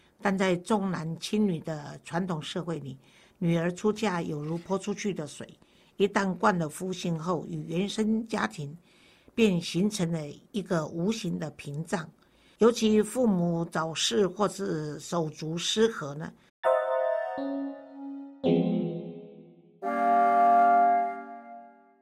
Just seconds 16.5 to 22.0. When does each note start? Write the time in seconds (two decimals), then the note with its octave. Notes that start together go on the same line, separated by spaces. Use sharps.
16.63 C5 D#5 E5 F#5 A#5 A6
17.38 C#4
18.44 E3 F3 G#3 B3 C4
19.83 G3 A#3 C#4 F5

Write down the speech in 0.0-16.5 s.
但在重男轻女的传统社会里，女儿出嫁有如泼出去的水，一旦惯了夫性后，与原生家庭便形成了一个无形的屏障。尤其父母早逝或是手足失和呢，